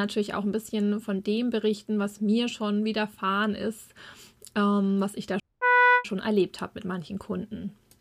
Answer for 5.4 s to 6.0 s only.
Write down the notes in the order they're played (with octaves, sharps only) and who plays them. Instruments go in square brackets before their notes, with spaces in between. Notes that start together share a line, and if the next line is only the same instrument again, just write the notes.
[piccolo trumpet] B4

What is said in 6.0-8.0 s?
schon erlebt habe mit manchen Kunden.